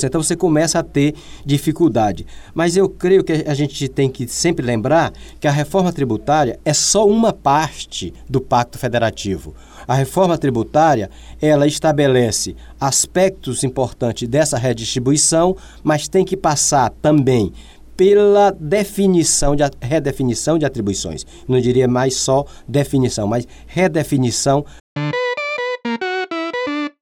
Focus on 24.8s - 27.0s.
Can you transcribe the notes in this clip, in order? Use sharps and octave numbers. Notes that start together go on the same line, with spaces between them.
D3
B4
D5
B4
A#3
F#4
E4
B4
D4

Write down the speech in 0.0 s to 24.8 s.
Então você começa a ter dificuldade. Mas eu creio que a gente tem que sempre lembrar que a reforma tributária é só uma parte do Pacto Federativo. A reforma tributária, ela estabelece aspectos importantes dessa redistribuição, mas tem que passar também pela definição de redefinição de atribuições. Não diria mais só definição, mas redefinição